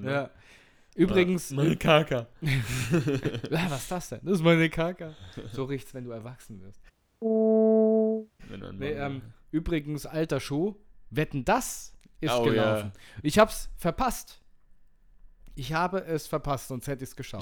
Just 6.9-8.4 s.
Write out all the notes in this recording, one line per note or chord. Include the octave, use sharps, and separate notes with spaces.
A3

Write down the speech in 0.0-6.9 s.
Ne? Ja. Übrigens, Ja, meine Kaka. ja, was ist das denn? Das ist meine Kaka. So riecht's, wenn du erwachsen wirst.